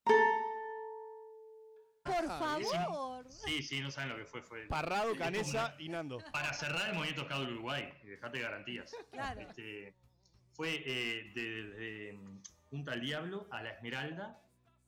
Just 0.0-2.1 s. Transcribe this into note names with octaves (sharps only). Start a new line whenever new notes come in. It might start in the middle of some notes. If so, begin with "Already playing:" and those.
A4 A#5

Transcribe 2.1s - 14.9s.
por favor! Sí, sí, no saben lo que fue. fue Parrado, Canesa una- y Nando. para cerrar el movimiento Scout del Uruguay y dejate garantías. Claro. Este, fue eh, de- desde mm, Punta al Diablo a La Esmeralda,